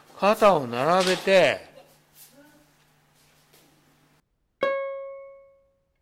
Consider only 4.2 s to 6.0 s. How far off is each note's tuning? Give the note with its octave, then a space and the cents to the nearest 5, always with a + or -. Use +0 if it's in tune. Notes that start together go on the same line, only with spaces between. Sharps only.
C#5 -20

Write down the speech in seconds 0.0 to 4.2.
肩を並べて、